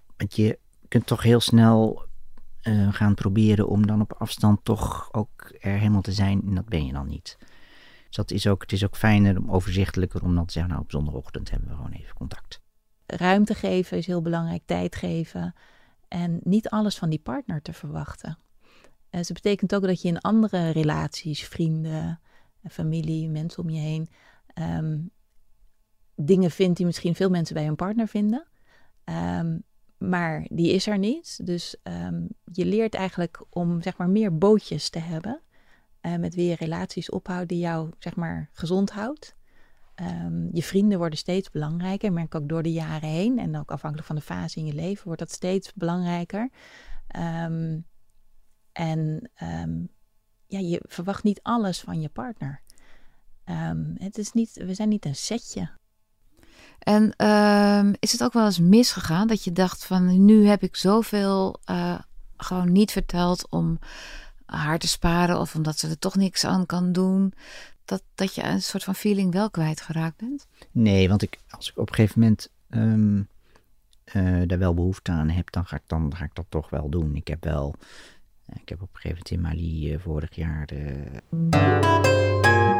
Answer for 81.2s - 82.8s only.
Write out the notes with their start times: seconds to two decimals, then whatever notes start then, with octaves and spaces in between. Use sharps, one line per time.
81.33 E3
81.53 G2 D3 C#4 E5
81.67 F#4 G#4
81.83 E4
82.04 C5
82.44 A#2 G#5